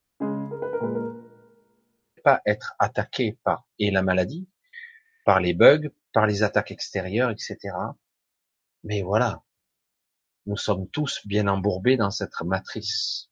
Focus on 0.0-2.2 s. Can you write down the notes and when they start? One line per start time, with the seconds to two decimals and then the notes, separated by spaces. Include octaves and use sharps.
0.20 C#3 G#3 G#4
0.51 A#4
0.62 B4
0.73 A#4
0.80 A#2 G#3 B4
0.95 A#4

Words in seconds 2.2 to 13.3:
pas être attaqué par et la maladie, par les bugs, par les attaques extérieures, etc. Mais voilà, nous sommes tous bien embourbés dans cette matrice